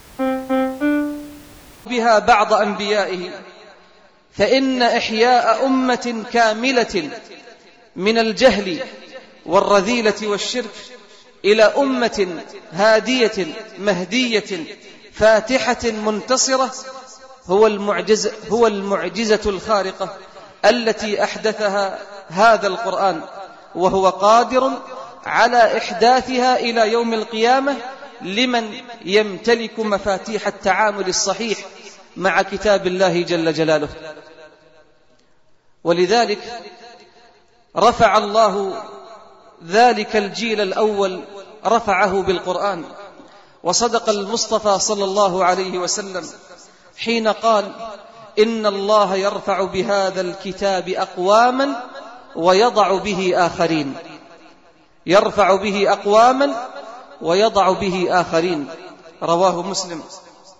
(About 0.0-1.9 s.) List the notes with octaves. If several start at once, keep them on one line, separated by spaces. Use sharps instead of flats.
C4
C4
D4